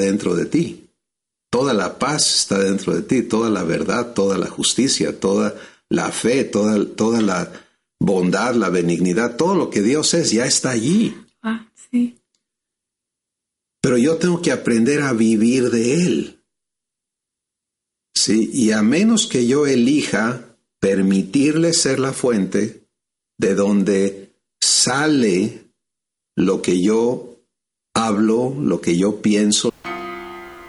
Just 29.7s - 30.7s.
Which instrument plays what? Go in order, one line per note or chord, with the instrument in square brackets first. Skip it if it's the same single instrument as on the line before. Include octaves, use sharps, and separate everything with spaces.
[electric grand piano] C2 F4 D#6 C#7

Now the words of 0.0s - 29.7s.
dentro de ti. Toda la paz está dentro de ti, toda la verdad, toda la justicia, toda la fe, toda, toda la bondad, la benignidad, todo lo que Dios es ya está allí. Ah, sí. Pero yo tengo que aprender a vivir de Él. Sí, y a menos que yo elija permitirle ser la fuente de donde sale lo que yo hablo, lo que yo pienso,